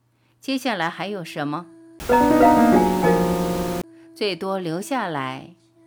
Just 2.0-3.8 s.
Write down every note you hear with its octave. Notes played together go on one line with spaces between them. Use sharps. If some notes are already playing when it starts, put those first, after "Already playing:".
B3 B4 D#5 A#5
D4
D#4
B3 B4 F5 A#5
A#3
F#3 D4 F4 G#4 D5 G#5
F3 F4 A#4 D#5 G#5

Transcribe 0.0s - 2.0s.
接下来还有什么？